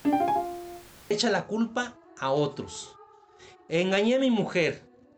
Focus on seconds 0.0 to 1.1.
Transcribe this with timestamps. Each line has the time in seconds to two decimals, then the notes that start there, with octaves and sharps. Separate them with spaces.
0.05 D4
0.13 G5
0.20 F4
0.28 G#5
0.35 F4